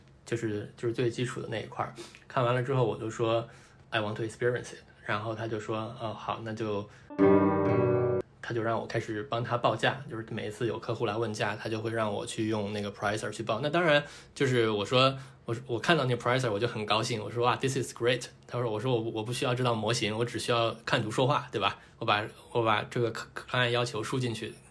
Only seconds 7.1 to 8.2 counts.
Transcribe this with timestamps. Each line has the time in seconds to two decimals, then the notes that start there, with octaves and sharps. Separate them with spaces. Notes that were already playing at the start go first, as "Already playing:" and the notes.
Already playing: D4
7.19 G2 D#3 G3
7.65 B2 G3